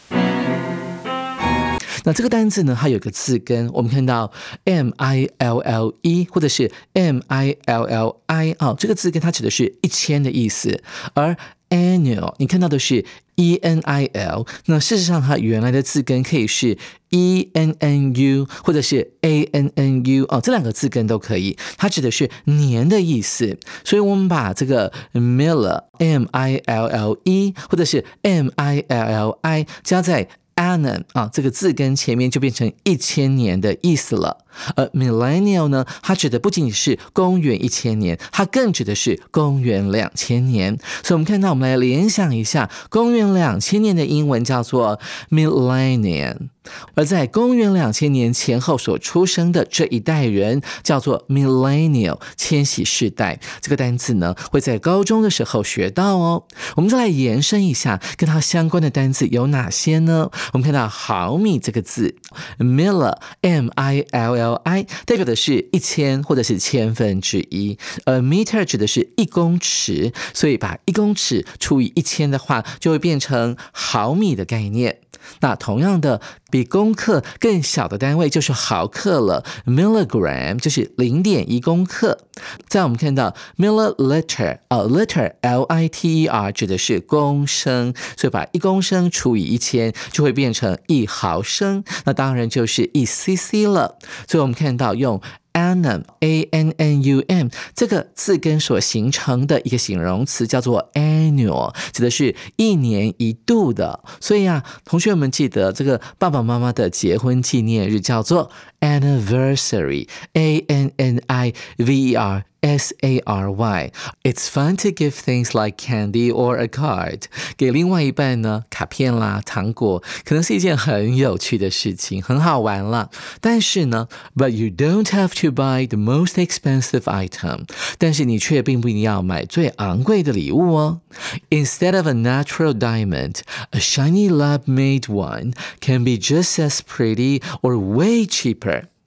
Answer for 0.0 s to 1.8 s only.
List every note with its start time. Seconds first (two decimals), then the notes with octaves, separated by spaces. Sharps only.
0.11 B2 F#3 A#3 B3 C#4 E4
0.44 C3 F3
1.05 C4
1.40 D#2 B2 E3 G#5 A#5 C#6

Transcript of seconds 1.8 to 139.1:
那这个单字呢，它有个字根，我们看到 m i l l e 或者是 m i l l i 啊，这个字根它指的是一千的意思，而 annual 你看到的是 e n i l，那事实上它原来的字根可以是 e n n u 或者是 a n n u 哦，这两个字根都可以，它指的是年的意思，所以我们把这个 miller m i l l e 或者是 m i l l i 加在 annum 啊，这个字跟前面就变成一千年的意思了。而 millennial 呢，它指的不仅仅是公元一千年，它更指的是公元两千年。所以，我们看到，我们来联想一下，公元两千年的英文叫做 millennium。而在公元两千年前后所出生的这一代人叫做 millennial 千禧世代，这个单词呢会在高中的时候学到哦。我们再来延伸一下，跟它相关的单词有哪些呢？我们看到毫米这个字，miller m i l l i 代表的是一千或者是千分之一，而 meter 指的是一公尺，所以把一公尺除以一千的话，就会变成毫米的概念。那同样的，比公克更小的单位就是毫克了，milligram 就是零点一公克。在我们看到 milliliter 啊，liter l i t e r 指的是公升，所以把一公升除以一千就会变成一毫升，那当然就是一 cc 了。所以我们看到用。Annum a n n u m 这个字根所形成的一个形容词叫做 annual，指的是一年一度的。所以啊，同学们记得这个爸爸妈妈的结婚纪念日叫做 anniversary，a n n i v e r。S A R Y. It's fun to give things like candy or a card. 给另外一半呢，卡片啦、糖果，可能是一件很有趣的事情，很好玩了。但是呢，But you don't have to buy the most expensive item. 但是你却并不一定要买最昂贵的礼物哦。Instead of a natural diamond, a shiny lab-made one can be just as pretty or way cheaper.